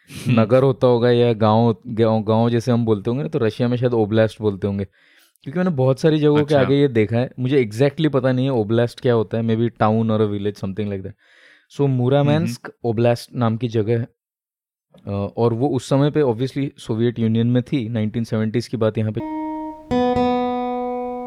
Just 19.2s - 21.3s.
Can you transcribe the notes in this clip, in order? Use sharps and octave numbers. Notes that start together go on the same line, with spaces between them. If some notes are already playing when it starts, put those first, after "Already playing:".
Already playing: D#4
B3
B3